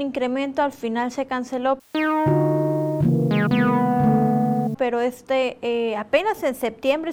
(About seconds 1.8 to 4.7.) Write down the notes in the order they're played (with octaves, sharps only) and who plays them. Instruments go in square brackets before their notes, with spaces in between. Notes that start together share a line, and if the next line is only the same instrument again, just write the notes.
[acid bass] D#4
[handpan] D3 F4 F#4
C#3 E3 A#3
[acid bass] G#3
[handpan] G#3 A#3 [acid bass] B3
[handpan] D3 A3